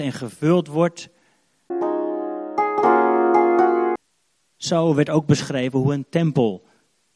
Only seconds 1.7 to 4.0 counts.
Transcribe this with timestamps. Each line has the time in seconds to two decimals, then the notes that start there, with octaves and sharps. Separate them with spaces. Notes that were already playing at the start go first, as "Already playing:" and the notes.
Already playing: C#4 F4 F#4 G#4
1.81 G#3 D#4
2.58 G#4
2.78 G#4
2.83 A#3 C#4 F4 F#4
3.34 G#4
3.59 F#4